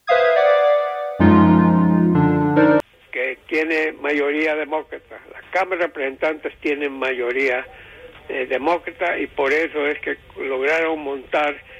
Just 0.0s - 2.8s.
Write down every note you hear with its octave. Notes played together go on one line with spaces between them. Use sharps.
B4 C5 E5 F5 D#6 G#6
D5 F#5 D6
F#2 F3 G#3 C#4 D#4 F4
D3 D4
D4 D#4 A#4 C5 D5